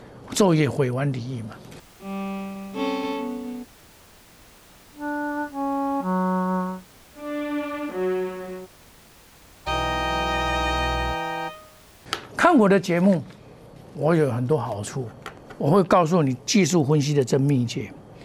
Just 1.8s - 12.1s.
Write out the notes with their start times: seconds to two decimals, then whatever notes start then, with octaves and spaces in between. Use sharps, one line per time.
2.02 G3
2.74 C4 C#4 A4
3.17 B3
4.94 D4
5.50 C#4
6.03 F#3
7.17 D4
7.92 F#3
9.67 B1 E3 D#5 G5 A#5